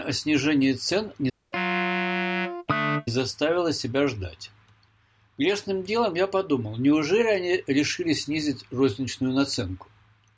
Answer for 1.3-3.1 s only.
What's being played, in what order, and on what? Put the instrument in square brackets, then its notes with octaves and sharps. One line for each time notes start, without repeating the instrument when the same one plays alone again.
[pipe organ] F#3 [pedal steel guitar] F4
[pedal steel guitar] D3 D#6 F#6 [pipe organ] A3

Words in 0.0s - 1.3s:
о снижении цен не